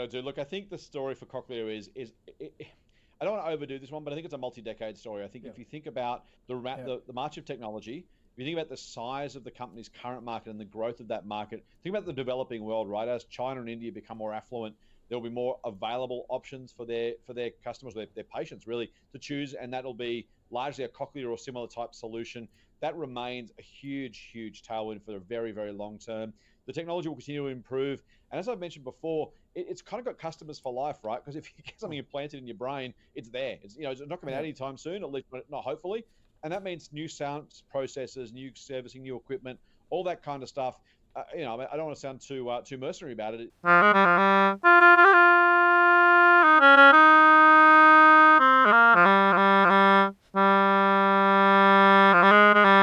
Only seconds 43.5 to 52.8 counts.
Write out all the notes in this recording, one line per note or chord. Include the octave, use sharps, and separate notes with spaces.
F3
G#3
G3
F3
G3
F4
F4
F4
G4
F4
D#4
C#4
C#4
D#4
C4
G#3
A#3
F3
G3
F3
G3
F3
G3
G3
F3
G3
G#3
G#3
G3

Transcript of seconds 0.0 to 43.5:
I do. Look, I think the story for Cochlear is is. It, I don't want to overdo this one, but I think it's a multi-decade story. I think if you think about the, ra- the the march of technology, if you think about the size of the company's current market and the growth of that market, think about the developing world, right? As China and India become more affluent, There will be more available options for their for their customers, their, their patients, really, to choose, and that'll be largely a cochlear or similar type solution. That remains a huge, huge tailwind for the very, very long term. The technology will continue to improve, and as I've mentioned before, it, it's kind of got customers for life, right? Because if you get something implanted in your brain, it's there. It's you know it's not coming out anytime soon, at least not hopefully. And that means new sound processors, new servicing, new equipment, all that kind of stuff uh, you know, I don't want to sound too uh, too mercenary about it.